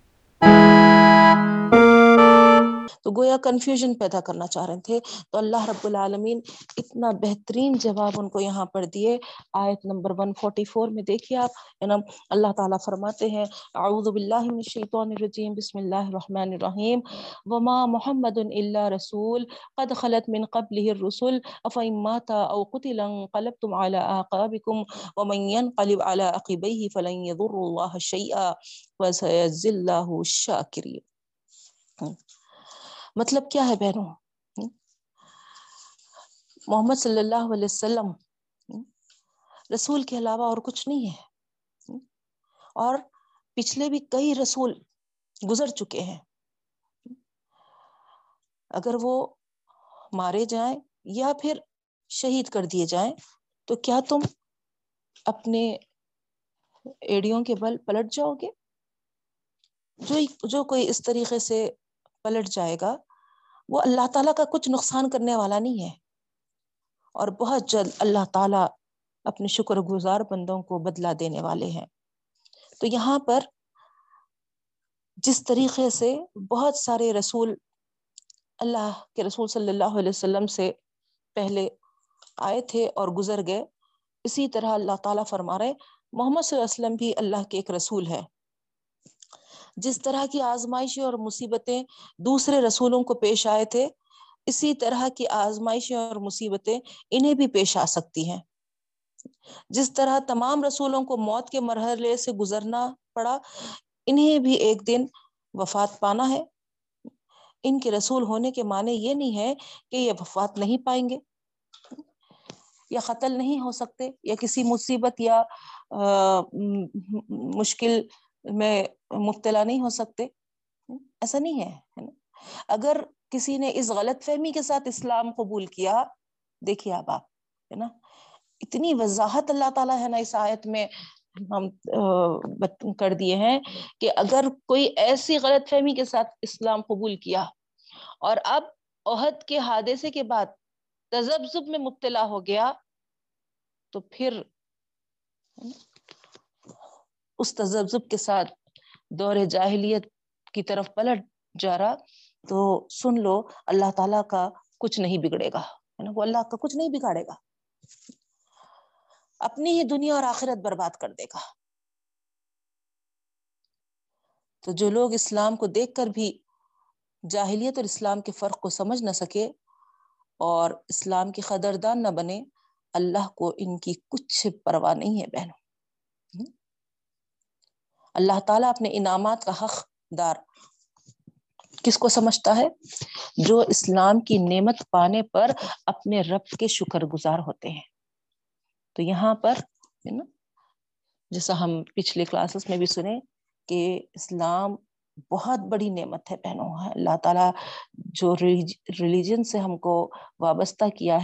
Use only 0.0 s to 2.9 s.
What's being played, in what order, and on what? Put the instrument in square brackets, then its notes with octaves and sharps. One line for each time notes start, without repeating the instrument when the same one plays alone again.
[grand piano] E3 G#3 [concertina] E4 G#5 B5
[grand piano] A#3 A#4 [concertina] F5 D6
[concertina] A4 D5 D6